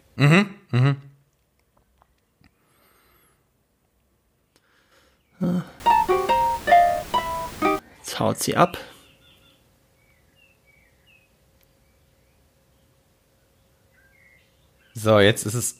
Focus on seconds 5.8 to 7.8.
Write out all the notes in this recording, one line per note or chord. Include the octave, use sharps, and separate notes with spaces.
A5 A#5
F#4 G4 C5
C5 A#5
D5 D#5 F5
E5 B5
D#4 G4